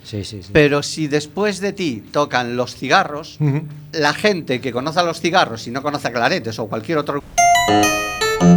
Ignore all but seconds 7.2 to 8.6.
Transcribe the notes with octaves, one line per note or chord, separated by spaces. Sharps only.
F5
B5
G#2
D#5
A4
F2